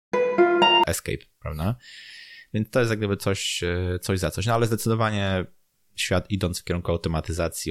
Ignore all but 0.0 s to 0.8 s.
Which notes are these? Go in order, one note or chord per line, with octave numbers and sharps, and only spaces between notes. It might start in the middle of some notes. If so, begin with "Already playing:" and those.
B4
F4
A#5